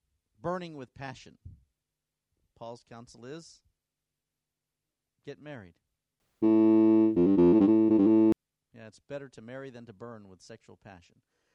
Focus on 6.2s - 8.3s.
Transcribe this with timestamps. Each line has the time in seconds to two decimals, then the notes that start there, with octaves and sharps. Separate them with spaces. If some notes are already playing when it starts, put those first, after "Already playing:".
6.42 A2
7.16 F2
7.26 G2
7.37 F2
7.53 A2
7.60 G2
7.67 A2
7.90 A2
7.98 G2
8.06 A2